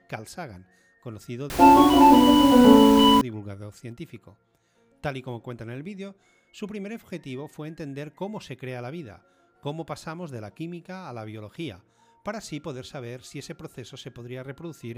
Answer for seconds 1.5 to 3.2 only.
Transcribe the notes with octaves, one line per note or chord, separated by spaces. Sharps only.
C#4 F4 A5
D4 F#4 C#6
C#4 F4 B5
A5
B3 D4 B5
D4
C#4
B3
A3 C#4
B5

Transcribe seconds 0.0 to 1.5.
Carl Sagan, conocido